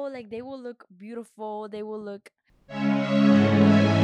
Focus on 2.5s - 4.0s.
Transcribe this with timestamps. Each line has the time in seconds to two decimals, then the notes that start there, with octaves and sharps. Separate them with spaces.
2.67 C#3 G#3 C#4 C#5 E5
2.96 C#5 E5
3.26 G#2 E3 A3 C#4 D#5 F#5
3.56 E5 G#5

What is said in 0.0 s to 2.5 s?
like they will look beautiful, they will look